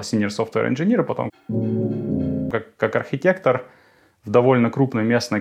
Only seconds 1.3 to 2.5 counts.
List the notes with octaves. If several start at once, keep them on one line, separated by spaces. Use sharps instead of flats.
A2 F#3 C#4
D3 G#3 C#4 F4
F2 D3 G#3